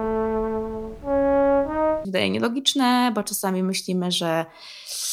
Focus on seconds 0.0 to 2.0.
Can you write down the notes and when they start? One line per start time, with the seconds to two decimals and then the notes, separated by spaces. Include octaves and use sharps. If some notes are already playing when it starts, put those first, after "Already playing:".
Already playing: A3
1.05 C#4
1.66 D#4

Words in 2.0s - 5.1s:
wydaje nielogiczne, bo czasami myślimy, że,